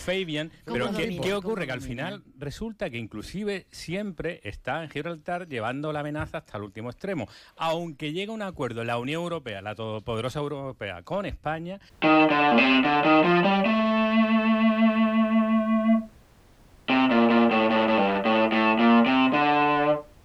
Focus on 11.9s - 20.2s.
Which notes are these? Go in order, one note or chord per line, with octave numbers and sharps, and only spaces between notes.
D#3
D3
A#2
C3
D3
D#3
F3
G3
A3
C3
A#2
A#2
A2
A2
A2
G2
A2
A2
A#2
C3
D3